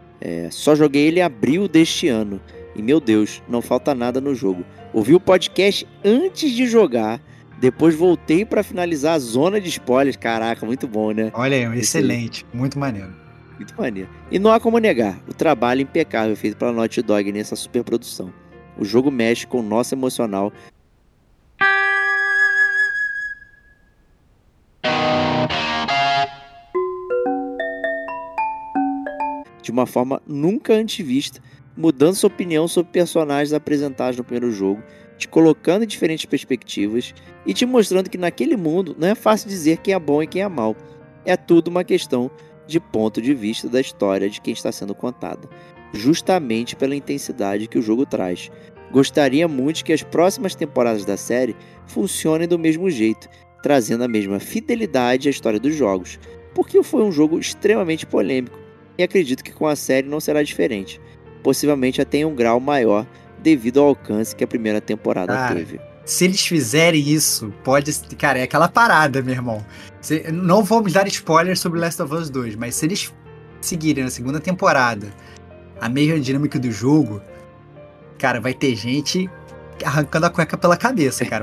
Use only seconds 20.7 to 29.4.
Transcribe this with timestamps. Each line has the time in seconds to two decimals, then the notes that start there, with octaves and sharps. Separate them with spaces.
21.61 G4 G#6
24.85 B2 D#3
25.50 D#2 A#3
25.89 G#4 F5
26.75 F#4
27.10 B4
27.26 C#4
27.60 E5
27.84 E5
28.08 B5
28.38 A5
28.75 C#4
29.06 D5
29.20 A5